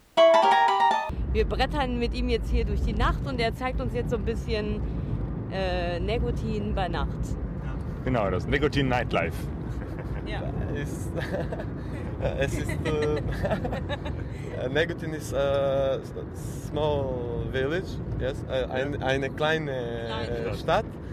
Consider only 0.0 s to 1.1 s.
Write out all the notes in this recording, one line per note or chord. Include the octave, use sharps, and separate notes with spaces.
E4 B5 C#6
A5 B5
G4 A#4 C#5
G#5 A#5
G4 B5
A#5
D#5 A5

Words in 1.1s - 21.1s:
wir brettern mit ihm jetzt hier durch die Nacht und er zeigt uns jetzt so ein bisschen äh, Negotin bei Nacht. Genau, das Nekotin Nightlife. Ja. ist, es ist äh, Negotin ist a small village, yes, äh, ein, eine kleine Kleine Stadt